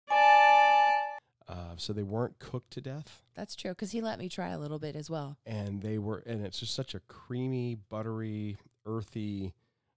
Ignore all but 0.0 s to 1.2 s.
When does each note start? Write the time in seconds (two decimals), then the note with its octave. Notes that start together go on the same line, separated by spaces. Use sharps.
0.10 D5 G#5 A5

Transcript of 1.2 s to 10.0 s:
Uh, so they weren't cooked to death, That's true because he let me try a little bit as well. and they were, and it's just such a creamy, buttery, earthy